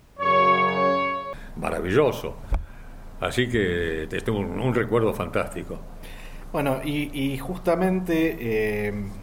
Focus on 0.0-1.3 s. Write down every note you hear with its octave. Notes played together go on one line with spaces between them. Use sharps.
F#2 C#3 F#3 C#5
C#5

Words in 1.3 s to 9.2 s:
Maravilloso. Así que te- tengo un, recuerdo fantástico. Bueno, y, y justamente eh,